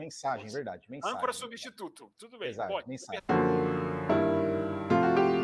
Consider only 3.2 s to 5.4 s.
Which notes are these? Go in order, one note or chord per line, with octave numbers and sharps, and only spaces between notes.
F#2 D3 F3 A#3 F#4
G2 D#3 G3 A#3 E4
C3 F3 A3 F4
F#4
G4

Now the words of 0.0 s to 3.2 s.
Mensagem, Nossa. verdade. Mensagem, Âncora substituto. Tudo bem, Exato, pode, mensagem.